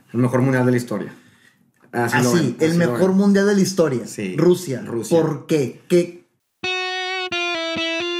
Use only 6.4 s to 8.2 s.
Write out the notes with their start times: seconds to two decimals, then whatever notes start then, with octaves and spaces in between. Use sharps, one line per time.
6.64 F#4
7.32 F4
7.54 E4
7.77 E4
8.00 F4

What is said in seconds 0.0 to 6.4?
El mejor mundial de la historia. Así, el mejor mundial de la historia. Sí, Rusia. Rusia. ¿Por qué? ¿Qué,